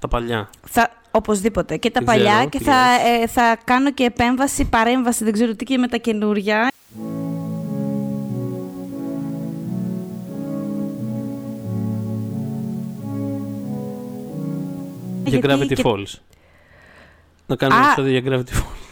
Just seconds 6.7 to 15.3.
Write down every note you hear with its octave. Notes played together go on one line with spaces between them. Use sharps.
A2 E3 A3 C#4
C#3 G#3 C#4
B2 F#3 C#4
C#3 E3 A3 C#4
B2 F#3 A3
D#3 G#3 C#4
B2 A3 C#4
A2 F#3 A3 C#4
C#3 F#3 A3
A2 G#3 C#4
C#3 G#3 B3
D#3 F#3 C#4
B2 F#3